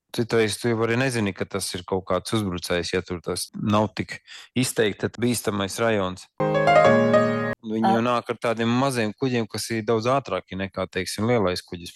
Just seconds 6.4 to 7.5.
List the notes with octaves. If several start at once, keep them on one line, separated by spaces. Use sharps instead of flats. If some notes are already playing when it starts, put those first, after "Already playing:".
Already playing: D#3 G#3 C5
C#5
F5
D#5
A#2 G#3 C#5
D#5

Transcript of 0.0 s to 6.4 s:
Citreiz tu jau arī nezini, ka tas ir kaut kāds uzbrucējs, ja tur tas nav tik izteikti bīstamais rajons.